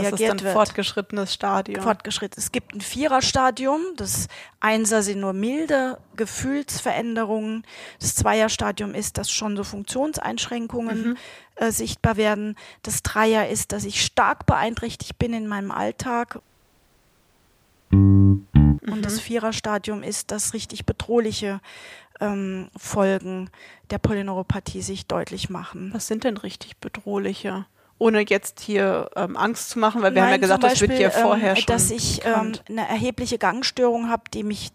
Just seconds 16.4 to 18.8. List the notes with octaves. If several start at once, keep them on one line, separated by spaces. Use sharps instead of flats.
G2
D2